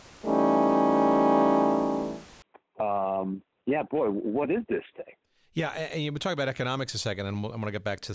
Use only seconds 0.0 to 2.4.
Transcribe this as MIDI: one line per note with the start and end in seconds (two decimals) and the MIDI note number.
0.25 2.17 52
0.25 2.17 55
0.25 2.17 57
0.25 2.17 61
0.25 2.17 63